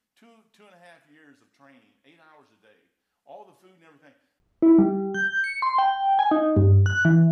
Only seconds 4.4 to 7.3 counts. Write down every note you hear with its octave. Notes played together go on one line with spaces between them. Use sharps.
E4
G3
G6
C#7
C6
G5
G#5
D#4
G2
F#6
E3